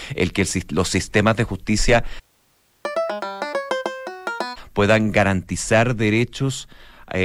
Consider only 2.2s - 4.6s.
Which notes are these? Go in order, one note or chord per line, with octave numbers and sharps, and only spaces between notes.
D5
E5
G#3
G3
D4
C#5
C5
C5
F#4
A#4
B3